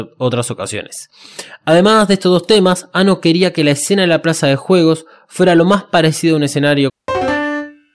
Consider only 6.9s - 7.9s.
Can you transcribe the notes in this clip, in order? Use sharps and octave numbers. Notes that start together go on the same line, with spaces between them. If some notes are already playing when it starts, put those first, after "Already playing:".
C5
F#4
C4
D4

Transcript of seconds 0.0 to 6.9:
otras ocasiones. Además de estos dos temas, Ano quería que la escena de la plaza de juegos fuera lo más parecido a un escenario